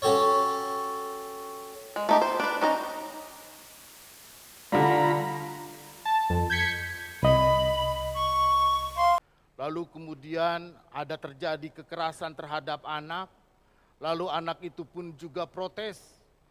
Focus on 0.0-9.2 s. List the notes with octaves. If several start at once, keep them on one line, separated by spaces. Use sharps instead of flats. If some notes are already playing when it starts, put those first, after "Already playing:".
C#4 F#4 G4 A4 C#5
G#3
A3 D#4 G4
C5
D4 B4
C#4 D#4 D#5 A#5
D3 G3 F4 A#5 B5
A5
F2
G6 G#6 B6 C#7
C2 D#5 B5
C#6
F5 C6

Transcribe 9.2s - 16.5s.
Lalu kemudian ada terjadi kekerasan terhadap anak. Lalu anak itu pun juga protes.